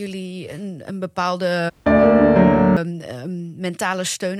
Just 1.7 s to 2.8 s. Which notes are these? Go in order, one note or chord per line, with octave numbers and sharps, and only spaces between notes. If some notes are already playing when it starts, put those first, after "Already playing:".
D2 D5
A#3
D3
F#3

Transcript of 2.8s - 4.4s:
ehm, mentale steun